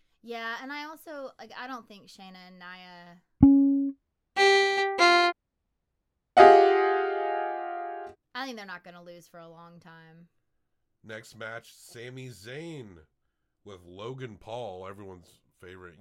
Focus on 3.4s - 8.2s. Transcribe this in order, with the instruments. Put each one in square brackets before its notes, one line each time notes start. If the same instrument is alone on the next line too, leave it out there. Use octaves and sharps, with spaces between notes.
[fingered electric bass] C#4
[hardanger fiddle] G4
F4
[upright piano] F4 G4 G#4 D#5 F5 F#5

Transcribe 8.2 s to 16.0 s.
I think they're not going to lose for a long time. Next match, Sami Zayn with Logan Paul, everyone's favorite.